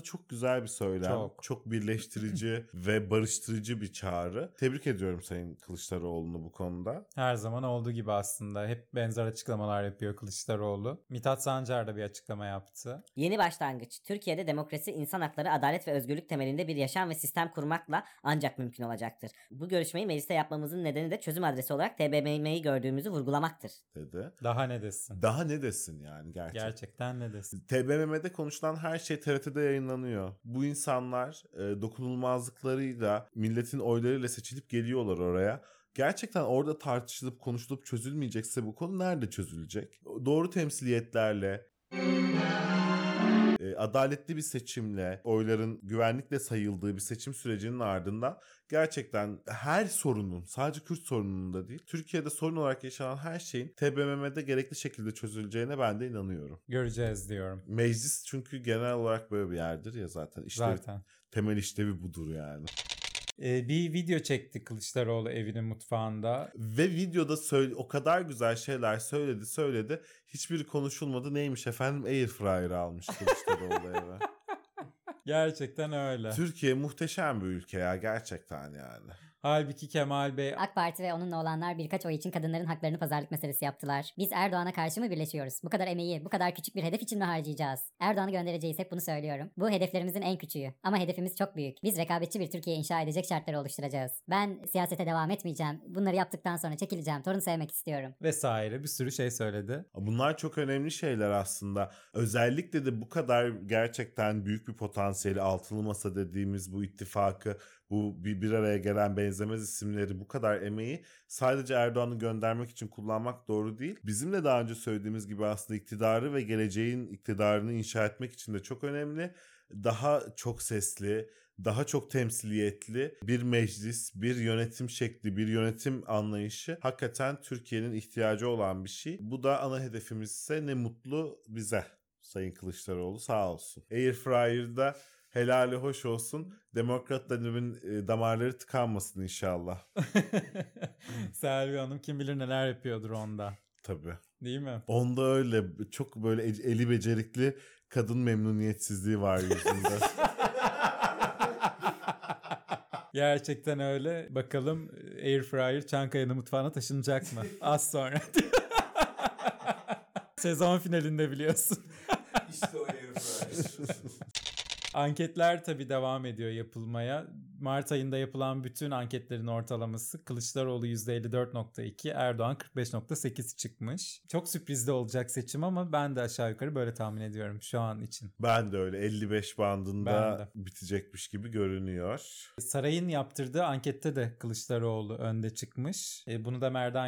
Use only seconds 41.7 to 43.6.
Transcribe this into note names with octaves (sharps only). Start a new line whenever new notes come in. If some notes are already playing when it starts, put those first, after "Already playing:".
F#3 C4 G4 C5 C#7
E3 A4 D#5 G5 G#5 F#6
F#3 D#4 A5 C6 F6
A3 D4 F4 F#4 G#4